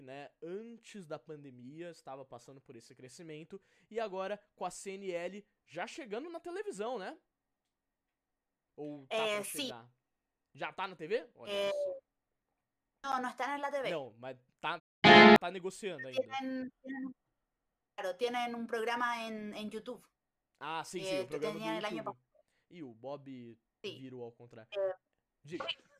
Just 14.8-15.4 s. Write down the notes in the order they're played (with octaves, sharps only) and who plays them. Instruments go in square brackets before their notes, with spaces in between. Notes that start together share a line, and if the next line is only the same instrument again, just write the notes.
[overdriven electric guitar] G#3 [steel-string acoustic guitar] A3 F4 G#4